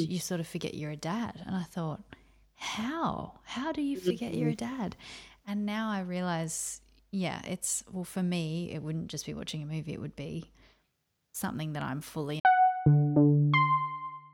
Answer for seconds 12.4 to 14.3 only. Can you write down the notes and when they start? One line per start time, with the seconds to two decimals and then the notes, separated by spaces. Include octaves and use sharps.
12.45 F#5
12.86 D3
13.16 D3
13.54 C6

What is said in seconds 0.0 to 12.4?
Mm. you sort of forget you're a dad. And I thought, how? How do you forget you're a Mm-hmm. dad? And now I realize, yeah, it's, well, for me, it wouldn't just be watching a movie, it would be something that I'm fully